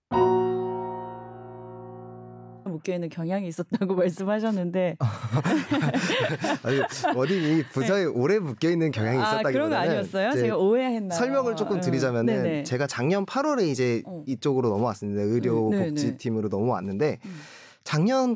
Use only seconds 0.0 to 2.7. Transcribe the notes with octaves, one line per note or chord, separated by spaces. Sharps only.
A#1 F#4 A#5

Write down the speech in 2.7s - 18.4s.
묶여 있는 경향이 있었다고 말씀하셨는데 아니, 어디 이 부서에 오래 묶여 있는 경향이 네. 아 있었다기보다는 그런 거 아니었어요? 제가 오해했나요? 설명을 조금 음. 드리자면은 네네. 제가 작년 8월에 이제 어. 이쪽으로 넘어왔습니다. 의료 음, 네네. 복지팀으로 넘어왔는데 음. 작년